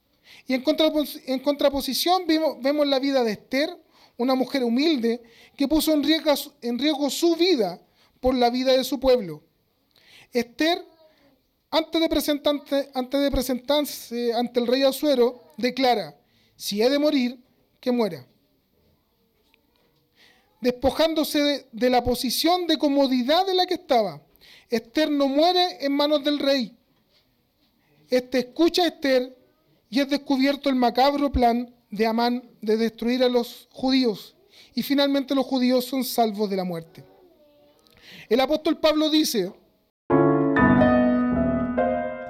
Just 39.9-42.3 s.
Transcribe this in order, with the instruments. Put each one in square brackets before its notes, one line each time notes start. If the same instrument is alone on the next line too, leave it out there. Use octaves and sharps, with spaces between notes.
[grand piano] D3 F4 [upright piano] C#4 E4 A4
[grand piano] G1 C2 A6 [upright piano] B3 D#6
[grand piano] D#5 F#5
D#1 E5
C5 D#5 F5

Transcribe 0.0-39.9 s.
Y en, contraposición vemos, la vida de Esther, una mujer humilde que puso en riesgo, su vida por la vida de su pueblo. Esther antes de, antes de presentarse ante el rey Azuero, declara, si he de morir, que muera. Despojándose de, de la posición de comodidad en la que estaba, Esther no muere en manos del rey. Este escucha a Esther y es descubierto el macabro plan de Amán de destruir a los judíos. Y finalmente los judíos son salvos de la muerte. El apóstol Pablo dice,